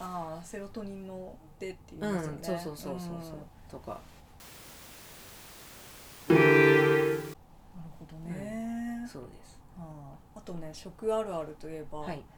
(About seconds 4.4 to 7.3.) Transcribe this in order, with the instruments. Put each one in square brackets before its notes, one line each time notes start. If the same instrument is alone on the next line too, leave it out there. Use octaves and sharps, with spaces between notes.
[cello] D3 G4 [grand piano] E3 [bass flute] A#4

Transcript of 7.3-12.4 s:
なるほどね、そうです。あああとね食あるあるといえば、はい。